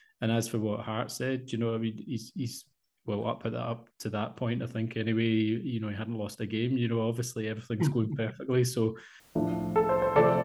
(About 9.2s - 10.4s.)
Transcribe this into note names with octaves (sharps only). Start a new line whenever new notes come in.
A2 F3 A3 D4
A4
C5
C5
C3 F3 A3 C4 A4 D5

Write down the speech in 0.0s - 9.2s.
and as for what Hart said, do you know, I mean, he's he's well up at that up to that point. I think anyway, you know, he hadn't lost a game. You know, obviously everything's going perfectly. So